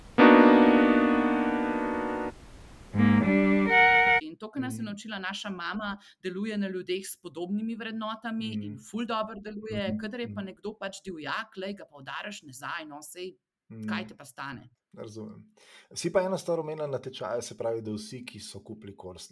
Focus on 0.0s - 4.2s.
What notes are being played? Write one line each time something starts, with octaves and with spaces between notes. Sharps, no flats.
A#3 B3 D4 D#4 F#4
G#2 A#3
G3 D4
A#4 F#5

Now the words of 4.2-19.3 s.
In to, kar nas je mm. naučila naša mama, deluje na ljudeh podobnimi vrednotami mm. in ful dobro deluje, mm. kadar je pa nekdo pač divjak, le ga pa udaraš nazaj, no sej, mm. kaj te pa stane. Razumem. Vsi pa ena stvar omenila na tečaju, se pravi, da vsi, ki so kupili kurs,